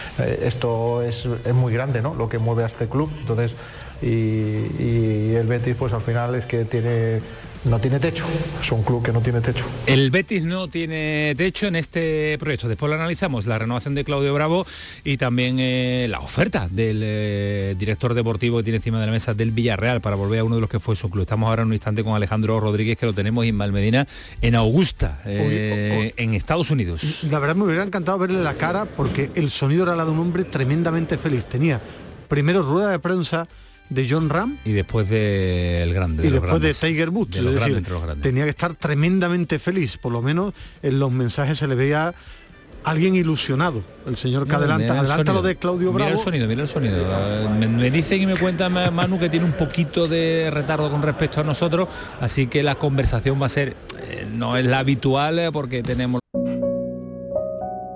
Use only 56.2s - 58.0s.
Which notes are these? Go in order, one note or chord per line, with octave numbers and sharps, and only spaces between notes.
B1 B2 F#3 C#5
C#5
C#5
D#5
F#5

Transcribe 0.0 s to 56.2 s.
Eh, esto es, es muy grande, ¿no? Lo que mueve a este club. Entonces y, y el Betis pues al final es que tiene no tiene techo es un club que no tiene techo El Betis no tiene techo en este proyecto. Después lo analizamos, la renovación de Claudio Bravo y también eh, la oferta del eh, director deportivo que tiene encima de la mesa del Villarreal para volver a uno de los que fue su club. Estamos ahora en un instante con Alejandro Rodríguez, que lo tenemos en Malmedina, en Augusta, eh, en Estados Unidos. La verdad me hubiera encantado verle la cara porque el sonido era la de un hombre tremendamente feliz. Tenía primero rueda de prensa de John Ram y después de el grande y los después de. Tiger Woods. De es decir, tenía que estar tremendamente feliz, por lo menos en los mensajes se le veía alguien ilusionado. El señor que No, adelanta, mira el adelanta lo de Claudio Mira Bravo. el sonido, mira el sonido. Eh, Me, me dicen y me cuenta Ma- Manu que tiene un poquito de retardo con respecto a nosotros, así que la conversación va a ser, eh, no es la habitual eh, porque tenemos